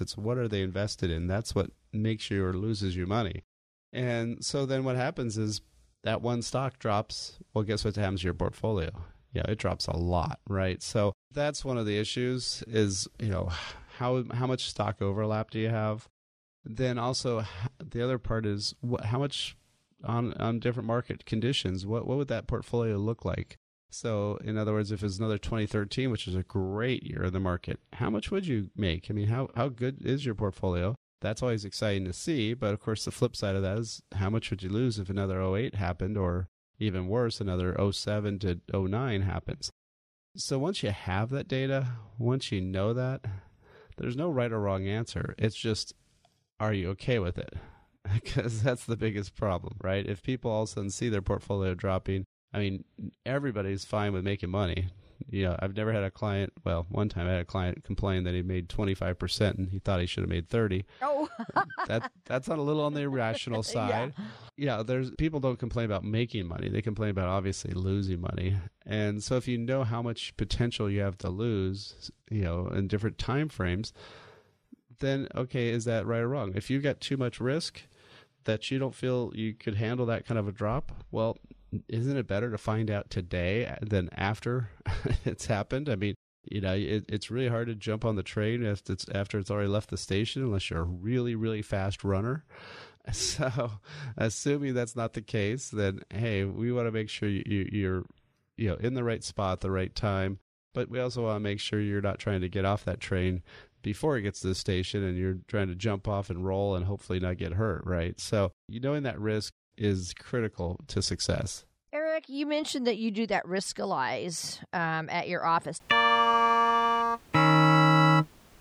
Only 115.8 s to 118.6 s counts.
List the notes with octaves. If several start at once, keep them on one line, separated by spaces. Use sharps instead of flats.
A#3 D5
D#3 C#4 B5 E6